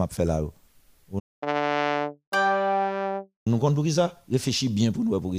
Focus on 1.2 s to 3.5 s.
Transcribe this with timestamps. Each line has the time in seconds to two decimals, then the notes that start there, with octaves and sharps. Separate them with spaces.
1.43 D3
2.33 G3 D5 G5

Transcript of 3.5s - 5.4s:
nous compte pour ça? Réfléchis bien pour nous pour